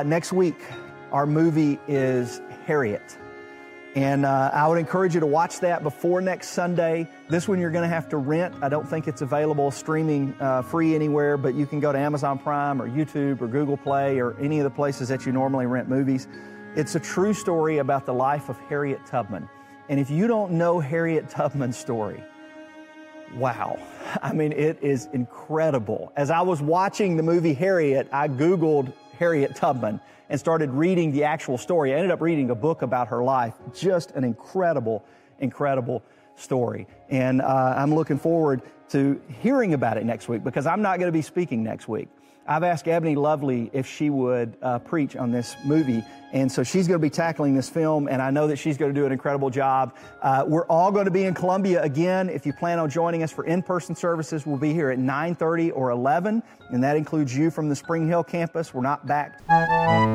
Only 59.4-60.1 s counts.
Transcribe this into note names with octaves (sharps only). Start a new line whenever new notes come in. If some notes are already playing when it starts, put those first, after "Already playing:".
E3 G#5
E3 A5
A2 B5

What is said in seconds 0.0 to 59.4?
next week, our movie is Harriet. And uh, I would encourage you to watch that before next Sunday. This one you're going to have to rent. I don't think it's available streaming uh, free anywhere, but you can go to Amazon Prime or YouTube or Google Play or any of the places that you normally rent movies. It's a true story about the life of Harriet Tubman. And if you don't know Harriet Tubman's story, wow. I mean, it is incredible. As I was watching the movie Harriet, I Googled Harriet Tubman and started reading the actual story. I ended up reading a book about her life. Just an incredible, incredible story. And uh, I'm looking forward to hearing about it next week because I'm not going to be speaking next week. I've asked Ebony Lovely if she would uh, preach on this movie. And so she's going to be tackling this film, and I know that she's going to do an incredible job. Uh, we're all going to be in Columbia again. If you plan on joining us for in-person services, we'll be here at 9.30 or 11, and that includes you from the Spring Hill campus. We're not back